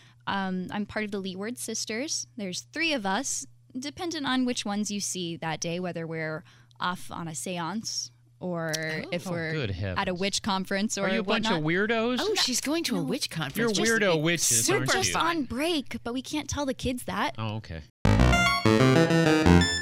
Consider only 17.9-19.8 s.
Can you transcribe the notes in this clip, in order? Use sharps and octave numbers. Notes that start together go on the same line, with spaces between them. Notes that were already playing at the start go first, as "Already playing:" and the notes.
G#1
B1
F5
C#6
A2
C3
E3
E3
D#3
F2
A6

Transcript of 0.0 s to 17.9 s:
Um, I'm part of the Leeward Sisters. There's three of us, dependent on which ones you see that day, whether we're off on a séance or if Oh, we're good at a witch conference or Are you a bunch of weirdos? Oh, she's going to a witch conference. You're conference. Just- weirdo witches, We're aren't just you? on break, but we can't tell the kids that. Oh, okay.